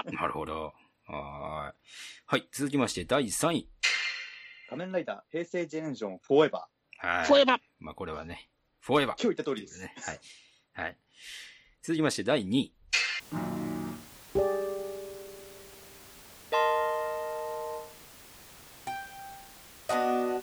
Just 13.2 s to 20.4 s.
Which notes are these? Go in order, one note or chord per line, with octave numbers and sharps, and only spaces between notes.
B1 F#2 A#2 D#3
G4 G#4 D5
A#4 D#5 A5 C6
G5
B3 D4 F#4 D#5